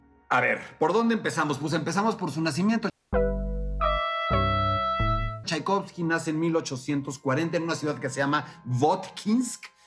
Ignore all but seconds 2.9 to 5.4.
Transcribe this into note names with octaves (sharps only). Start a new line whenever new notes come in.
G1 G3 B4 E5
D#5 E5 D6
C2 G2 G3 C#5 E5
D#1 A2